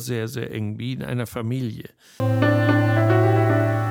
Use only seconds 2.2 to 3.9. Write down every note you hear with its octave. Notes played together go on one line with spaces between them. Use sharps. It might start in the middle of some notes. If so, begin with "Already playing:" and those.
Already playing: A2 C4
D4
D4
E4
F#4
G4
E4
D4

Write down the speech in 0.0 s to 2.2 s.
sehr, sehr eng wie in einer Familie.